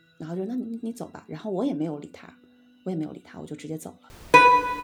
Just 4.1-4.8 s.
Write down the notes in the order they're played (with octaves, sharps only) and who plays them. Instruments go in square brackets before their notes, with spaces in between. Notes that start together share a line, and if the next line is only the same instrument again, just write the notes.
[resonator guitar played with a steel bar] B4